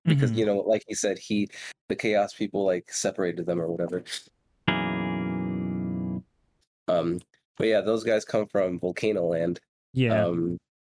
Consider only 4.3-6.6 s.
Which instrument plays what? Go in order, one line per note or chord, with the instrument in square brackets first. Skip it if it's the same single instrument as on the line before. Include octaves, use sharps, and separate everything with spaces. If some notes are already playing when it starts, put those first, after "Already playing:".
[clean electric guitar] B1 F#2 E3 A#3 G#4 A#4